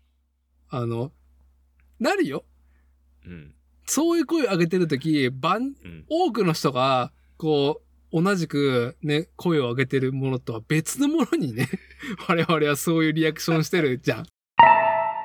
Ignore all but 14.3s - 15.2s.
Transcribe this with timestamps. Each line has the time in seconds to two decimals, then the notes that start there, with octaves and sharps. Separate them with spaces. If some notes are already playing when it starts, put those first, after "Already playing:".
14.59 A#5
14.63 E5
14.67 A5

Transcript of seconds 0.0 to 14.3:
あの、なるよ。うん。そういう声を上げてるとき、万、うん。多くの人が、こう、同じくね、声を上げてるものとは別のものにね、我々はそういうリアクションしてるじゃん。